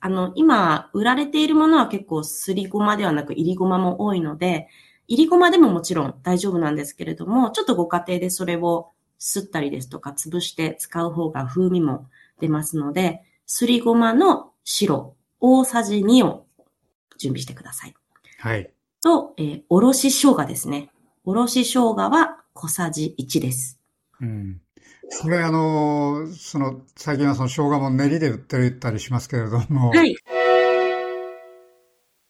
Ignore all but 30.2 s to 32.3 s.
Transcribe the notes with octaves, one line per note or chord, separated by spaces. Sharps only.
F#4 B4 E5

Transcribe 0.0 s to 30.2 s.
あの、今、売られているものは結構すりごまではなく、いりごまも多いので、いりごまでももちろん大丈夫なんですけれども、ちょっとご家庭でそれをすったりですとか、潰して使う方が風味も 出ますので、すりごまの白、大さじ2を 準備してください。はい。と、えー、おろし生姜ですね。おろし生姜は小さじ1です。うん。これあの、その、最近はその生姜も練りで売ってたりしますけれども、はい。